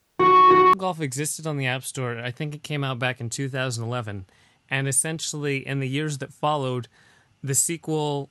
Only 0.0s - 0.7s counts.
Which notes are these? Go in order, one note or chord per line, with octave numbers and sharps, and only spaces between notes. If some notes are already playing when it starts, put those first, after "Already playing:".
F#4
F#4